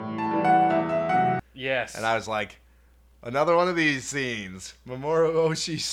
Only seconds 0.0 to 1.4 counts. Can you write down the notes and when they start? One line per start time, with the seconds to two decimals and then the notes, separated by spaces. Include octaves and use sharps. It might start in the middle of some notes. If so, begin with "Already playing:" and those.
Already playing: A2 E3 G3
0.18 A5
0.31 E3 G3
0.44 F#5
0.70 E2 E5
0.89 E5
1.09 F#3 F#5
1.14 C3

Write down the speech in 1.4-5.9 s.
Yes. And I was like, another one of these scenes. Mamoru Oshii